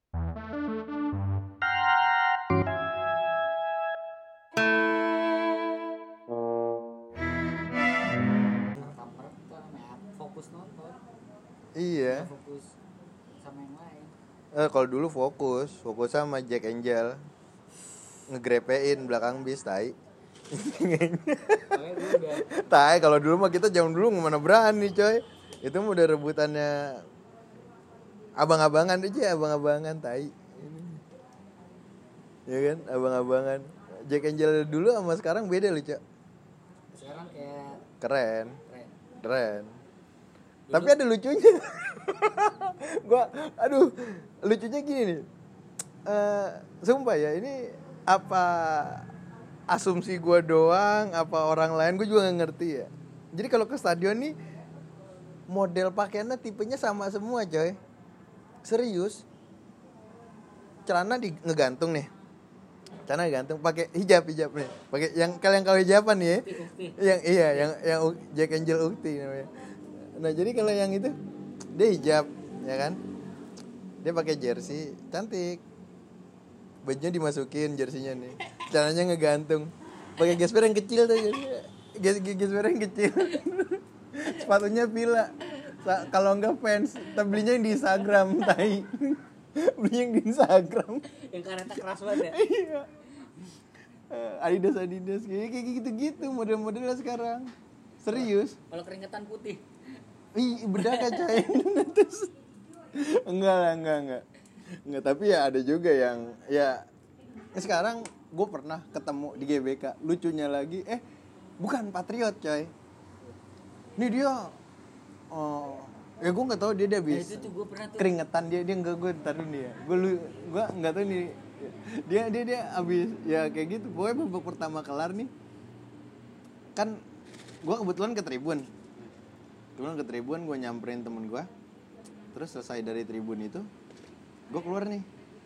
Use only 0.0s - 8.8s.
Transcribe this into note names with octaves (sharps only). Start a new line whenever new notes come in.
E2
A3
D4
A3
D4
G2
F#5 G5 A#5 C6 F6
G2 E3 C#4 F#4 C6 D6
E5 G#5
A3 E4
A#2
E2 B2 E4
B3 D4 D5 E5 F5
G#2 B2